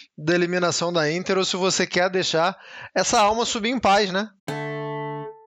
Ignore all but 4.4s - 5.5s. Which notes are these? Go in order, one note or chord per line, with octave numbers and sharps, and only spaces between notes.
D3 A3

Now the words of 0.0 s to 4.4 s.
da eliminação da Inter ou se você quer deixar essa alma subir em paz, né?